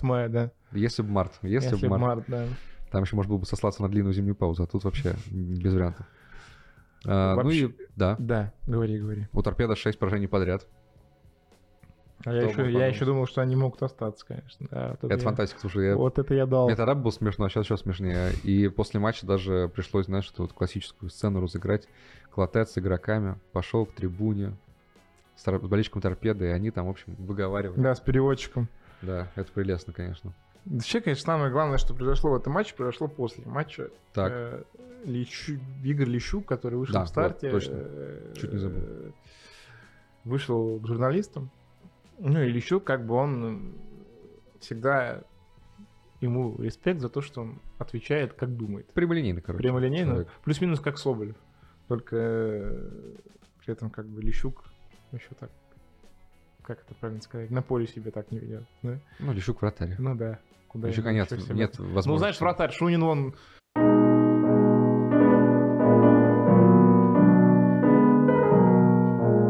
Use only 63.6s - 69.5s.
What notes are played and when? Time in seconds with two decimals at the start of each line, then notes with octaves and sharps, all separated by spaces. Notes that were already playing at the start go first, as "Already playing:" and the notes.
63.76 B2 G#3 D#4
64.43 B2 G#3
65.11 B2 G#3 D4
65.20 B3
65.29 D4
65.79 A#2 G#3 B3
66.02 D4
66.24 B3
66.47 A#2 F#3 B3
67.15 B2 F#3 D4
67.82 D3 G#3 B3
68.28 B4
68.35 A#4
68.43 G#4
68.50 B2 F#3 A#4
69.18 A#2 G#3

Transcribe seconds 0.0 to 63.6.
мая, да. Если бы март, если, Если бы март. март, да. Там еще можно было бы сослаться на длинную зимнюю паузу, а тут вообще без вариантов. А, ну Вообще- и да, Да, говори, говори. у торпеда 6 поражений подряд. А я еще, я еще думал, что они могут остаться, конечно. Да, вот Это я- фантастика, слушай, я... Вот это я дал. Мне тогда было смешно, а сейчас еще смешнее. И после матча даже пришлось, знаешь, что вот классическую сцену разыграть. Клотет с игроками пошел к трибуне с, тор- с болельщиком торпеды, и они там, в общем, выговаривали. Да, с переводчиком. Да, это прелестно, конечно. Вообще, конечно, самое главное, что произошло в этом матче, произошло после матча. Так, Э, Личу- Игорь Лещук, который вышел Да, в старте, вот, точно. э, Чуть не забыл. э, вышел к журналистам. Ну и Лещук, как бы он всегда ему респект за то, что он отвечает, как думает. прямолинейно, короче. Прямолинейно, человек. плюс-минус как Соболев. Только э, при этом как бы Лещук еще так, как это правильно сказать, на поле себе так не ведет. Да? Ну, Лещук вратарь. Ну да. Куда Лещука ему нет, еще себя- нет возможности. Ну, знаешь, вратарь, Шунин, он